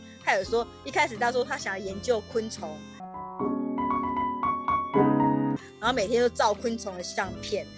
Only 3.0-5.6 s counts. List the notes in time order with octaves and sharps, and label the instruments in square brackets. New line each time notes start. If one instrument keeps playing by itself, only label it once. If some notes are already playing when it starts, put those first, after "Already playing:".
Already playing: [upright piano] F#3
B5
B2 G#3 C#4 C#6
B5
C#6
B5
B5
C#6
C#6
C#3 G#3 B3 D#4 B5
A#5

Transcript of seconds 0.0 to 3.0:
他有说一开始他说他想要研究昆虫，